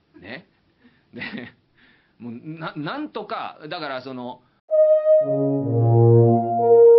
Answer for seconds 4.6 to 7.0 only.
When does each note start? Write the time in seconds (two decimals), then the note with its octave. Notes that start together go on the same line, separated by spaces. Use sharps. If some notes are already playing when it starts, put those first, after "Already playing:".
4.70 D#5
5.22 C#3
5.61 A#2
6.22 F5
6.60 A#4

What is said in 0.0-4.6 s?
ね。で、もうなんとか、だからその、